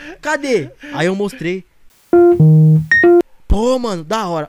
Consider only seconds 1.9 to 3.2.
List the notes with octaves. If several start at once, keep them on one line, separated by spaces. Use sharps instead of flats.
F4
D#3
A#6
F4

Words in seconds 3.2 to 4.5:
Pô, mano, da hora.